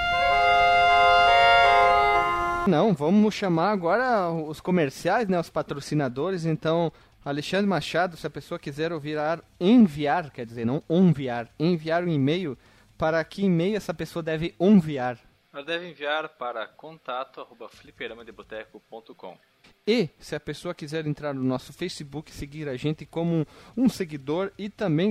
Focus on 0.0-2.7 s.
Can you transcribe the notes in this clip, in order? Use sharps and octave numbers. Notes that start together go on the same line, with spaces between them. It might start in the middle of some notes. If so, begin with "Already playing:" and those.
Already playing: F5
C5
C#5
G#4 C5
G#4 C5
A#4 C#5
G#4 C5
G#4
F4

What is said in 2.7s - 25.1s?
não. Vamos chamar agora os comerciais, né? Os patrocinadores. Então, Alexandre Machado, se a pessoa quiser virar, enviar, quer dizer, não enviar, enviar um e-mail, para que e-mail essa pessoa deve enviar? Ela deve enviar para contato arroba fliperamadeboteco.com. E se a pessoa quiser entrar no nosso Facebook, seguir a gente como um, seguidor e também